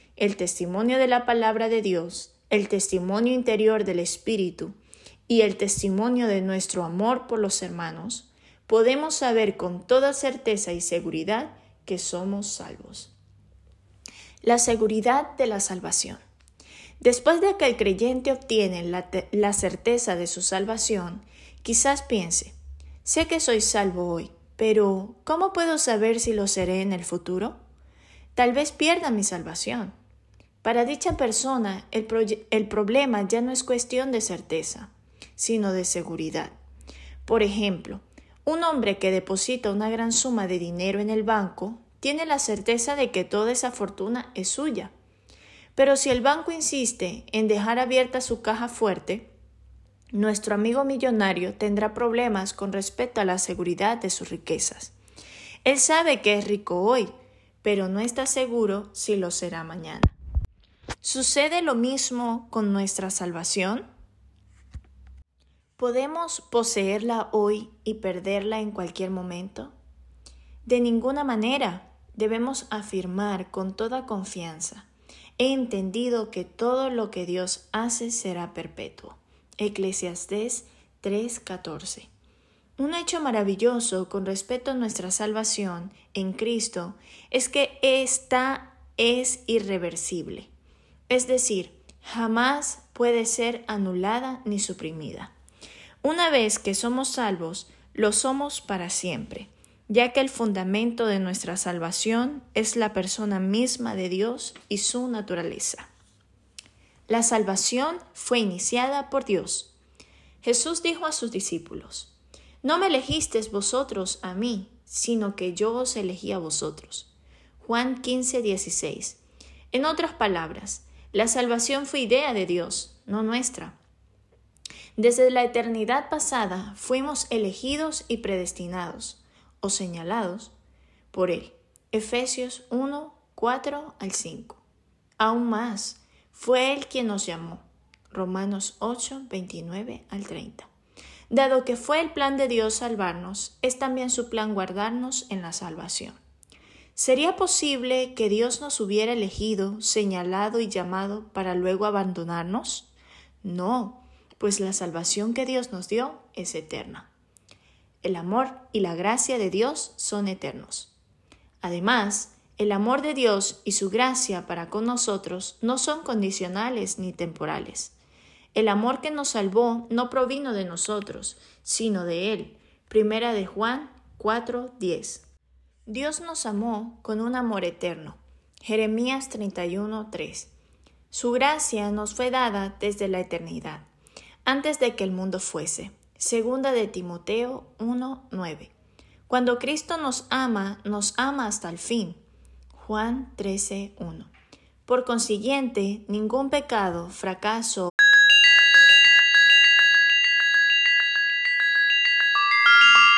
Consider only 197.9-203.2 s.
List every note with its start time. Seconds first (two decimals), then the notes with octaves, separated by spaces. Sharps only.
197.99 G#6
198.13 G#6
198.30 F7
198.44 B6
198.59 G#6
198.74 G#6
198.89 F7
199.05 B6
199.19 G#6
199.35 G#6
199.50 F7
199.64 B6
199.79 G#6
199.95 G#6
200.10 F7
200.24 B6
200.40 G#6
200.54 G#6
200.70 F7
200.86 B6
201.00 G#6
201.16 G#6
201.30 F7
201.45 B6
201.60 G#6
201.75 G#6
201.90 F7
202.05 B6
202.20 G#6
202.35 D6
202.51 C7
202.66 F6
202.81 F7
202.95 D6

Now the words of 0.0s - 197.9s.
el testimonio de la palabra de Dios, el testimonio interior del Espíritu y el testimonio de nuestro amor por los hermanos, podemos saber con toda certeza y seguridad que somos salvos. La seguridad de la salvación. Después de que el creyente obtiene la, certeza de su salvación, quizás piense, sé que soy salvo hoy, pero ¿cómo puedo saber si lo seré en el futuro? Tal vez pierda mi salvación. Para dicha persona, el, el problema ya no es cuestión de certeza, sino de seguridad. Por ejemplo, un hombre que deposita una gran suma de dinero en el banco tiene la certeza de que toda esa fortuna es suya pero si el banco insiste en dejar abierta su caja fuerte, nuestro amigo millonario tendrá problemas con respecto a la seguridad de sus riquezas. Él sabe que es rico hoy, pero no está seguro si lo será mañana. ¿Sucede lo mismo con nuestra salvación? ¿Podemos poseerla hoy y perderla en cualquier momento? De ninguna manera debemos afirmar con toda confianza he entendido que todo lo que Dios hace será perpetuo. Eclesiastés 3:14. Un hecho maravilloso con respecto a nuestra salvación en Cristo es que esta es irreversible, es decir, jamás puede ser anulada ni suprimida. Una vez que somos salvos, lo somos para siempre ya que el fundamento de nuestra salvación es la persona misma de Dios y su naturaleza. La salvación fue iniciada por Dios. Jesús dijo a sus discípulos, No me elegisteis vosotros a mí, sino que yo os elegí a vosotros. Juan 15, 16. En otras palabras, la salvación fue idea de Dios, no nuestra. Desde la eternidad pasada fuimos elegidos y predestinados o señalados por Él. Efesios 1, 4 al 5. Aún más, fue Él quien nos llamó. Romanos 8, 29 al 30. Dado que fue el plan de Dios salvarnos, es también su plan guardarnos en la salvación. ¿Sería posible que Dios nos hubiera elegido, señalado y llamado para luego abandonarnos? No, pues la salvación que Dios nos dio es eterna el amor y la gracia de Dios son eternos. Además, el amor de Dios y su gracia para con nosotros no son condicionales ni temporales. El amor que nos salvó no provino de nosotros, sino de Él. Primera de Juan 4:10. Dios nos amó con un amor eterno. Jeremías 31:3. Su gracia nos fue dada desde la eternidad, antes de que el mundo fuese. Segunda de Timoteo 1:9. Cuando Cristo nos ama, nos ama hasta el fin. Juan 13:1. Por consiguiente, ningún pecado, fracaso